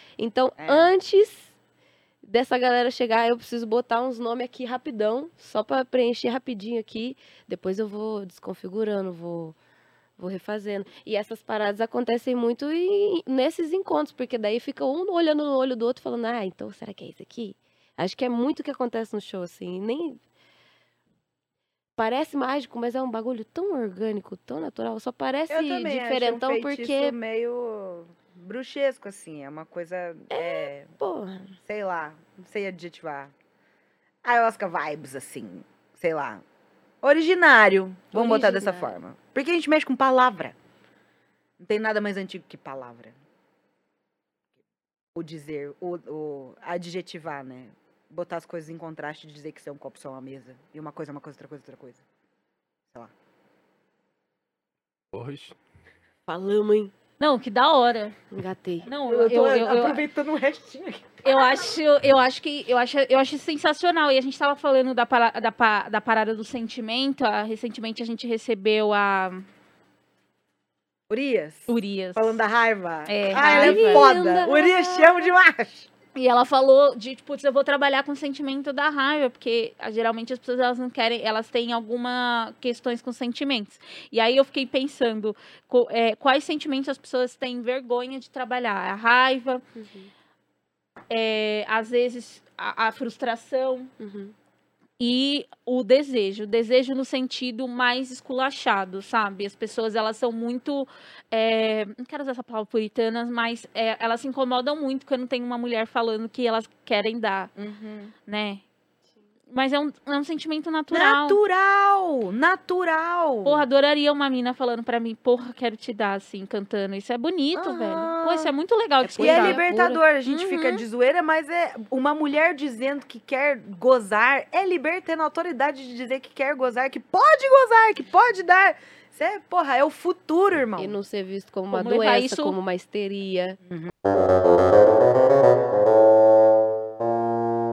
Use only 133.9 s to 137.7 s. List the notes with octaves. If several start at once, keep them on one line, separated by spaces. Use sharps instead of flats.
G2
F#2
F#2
F2
F#2
G#2
A2
B2
C3
C#3
B2
G#2
A2
A#2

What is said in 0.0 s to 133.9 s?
Então, É. antes dessa galera chegar, eu preciso botar uns nomes aqui rapidão, só pra preencher rapidinho aqui. Depois eu vou desconfigurando, vou vou refazendo. E essas paradas acontecem muito em- nesses encontros, porque daí fica um olhando no olho do outro falando: "Ah, então será que é isso aqui?" Acho que é muito o que acontece no show assim, nem Parece mágico, mas é um bagulho tão orgânico, tão natural. Só parece diferentão achei um porque, meio bruxesco, assim. É uma coisa, é, porra, sei lá, não sei adjetivar. Ayahuasca vibes, assim, sei lá. Originário, vamos botar dessa Originário. forma. Porque a gente mexe com palavra. Não tem nada mais antigo que palavra. O dizer, o, o adjetivar, né? Botar as coisas em contraste e dizer que isso é um copo, só uma mesa. E uma coisa é uma coisa, outra coisa, outra coisa. Sei lá. Poxa. falamos, hein? Não, que da hora. Engatei. Não, eu, eu, eu, eu, aproveitando o restinho aqui. eu acho, eu acho que eu acho, eu acho sensacional. E a gente estava falando da, para- da, da parada do sentimento. ah, recentemente a gente recebeu a Urias, Urias. falando da raiva. É, ah, ela é raiva. foda. Urias te amo demais. E ela falou de, tipo, eu vou trabalhar com o sentimento da raiva, porque ah, geralmente as pessoas elas não querem, elas têm alguma questões com sentimentos. E aí eu fiquei pensando, co- é, quais sentimentos as pessoas têm vergonha de trabalhar? A raiva, Uhum, é, às vezes a, a frustração uhum. E o desejo. O desejo no sentido mais esculachado, sabe? As pessoas, elas são muito. é, não quero usar essa palavra puritanas, mas é, elas se incomodam muito quando tem uma mulher falando que elas querem dar, né? Mas é um, é um sentimento natural. Natural, natural. Porra, adoraria uma mina falando pra mim, porra, quero te dar, assim, cantando. Isso é bonito, Aham. velho. Pô, isso é muito legal de E é libertador, a gente fica Uhum. de zoeira, mas é uma mulher dizendo que quer gozar, é libertando a autoridade de dizer que quer gozar, que pode gozar, que pode dar. Isso é, porra, é o futuro, irmão. E não ser visto como uma Como levar doença, isso- como uma histeria, Uhum.